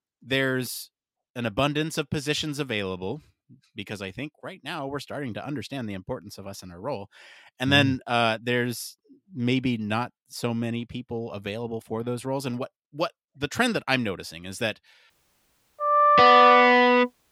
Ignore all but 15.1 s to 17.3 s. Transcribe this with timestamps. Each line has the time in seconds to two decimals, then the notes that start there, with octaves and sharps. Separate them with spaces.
15.81 D5
16.19 B3